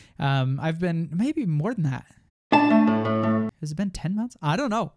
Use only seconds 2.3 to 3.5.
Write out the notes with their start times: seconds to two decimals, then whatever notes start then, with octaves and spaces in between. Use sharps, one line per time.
2.52 D4 A5
2.70 A3
2.87 A2
3.05 A2
3.23 A3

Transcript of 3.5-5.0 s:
Has it been 10 months? I don't know.